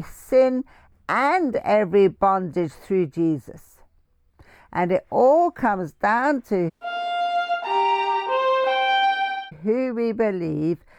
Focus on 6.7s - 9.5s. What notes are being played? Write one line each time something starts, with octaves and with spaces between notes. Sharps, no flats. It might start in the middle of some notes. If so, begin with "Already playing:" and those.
F5
G4 A#5
C5
G5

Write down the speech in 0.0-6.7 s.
sin and every bondage through Jesus. And it all comes down to